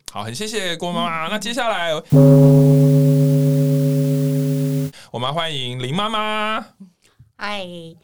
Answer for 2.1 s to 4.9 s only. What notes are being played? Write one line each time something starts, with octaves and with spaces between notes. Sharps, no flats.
D3 C4 G#4 C#5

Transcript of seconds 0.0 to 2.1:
好，很谢谢郭妈妈。那接下来